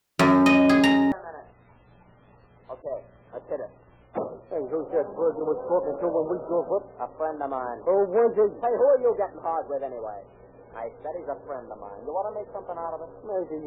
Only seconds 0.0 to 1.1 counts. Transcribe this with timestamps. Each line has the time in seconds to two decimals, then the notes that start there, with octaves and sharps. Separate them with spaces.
0.19 F#2
0.46 D#5
0.69 G#4
0.84 A#5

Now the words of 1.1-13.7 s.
a minute. Okay, let's hit it. Hey, who's that bird you was talking to when we drove up? A friend of mine. Oh, was he? Hey, who are you getting hard with anyway? I said he's a friend of mine. You want to make something out of it? Maybe